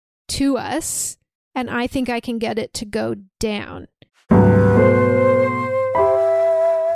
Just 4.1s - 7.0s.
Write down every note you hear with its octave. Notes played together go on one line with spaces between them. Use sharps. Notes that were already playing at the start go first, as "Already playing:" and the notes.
D2 G#2 C3 F#3 G3 B4
B2 A3 C5
G4 E5 B5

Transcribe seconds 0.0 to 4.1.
to us, and I think I can get it to go down.